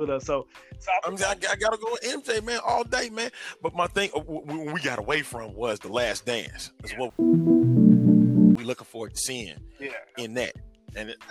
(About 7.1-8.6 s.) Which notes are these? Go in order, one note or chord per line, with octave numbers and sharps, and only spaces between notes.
B3 E4
E3
B3 E4
B2
F#3 A3 D4
B2
F#3 A3 D4
B2
F#3 A3 D4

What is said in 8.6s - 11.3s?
we looking forward to seeing. Yeah. In that, and